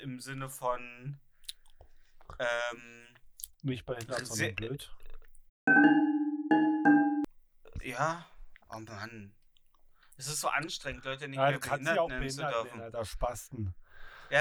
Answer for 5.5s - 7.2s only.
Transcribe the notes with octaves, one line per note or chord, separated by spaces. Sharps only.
C#4
D4
D#4
D#4
D4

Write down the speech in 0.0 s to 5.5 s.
im Sinne von ähm, Nicht behindert, sondern blöd.